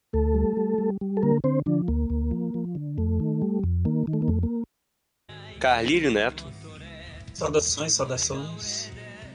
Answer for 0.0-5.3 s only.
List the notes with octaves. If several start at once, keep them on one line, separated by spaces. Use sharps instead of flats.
D2 A3 A4
G3
G3
G3
G3
A4
D3 A#3 A#4
D3 C4 C5
D3 F3 D4
D2 A#3
D2
F3
F3
D3
F2 A3
D#3
G3
F2
D#3 A#3
D#3
A3
A#3
F2 A3
A#3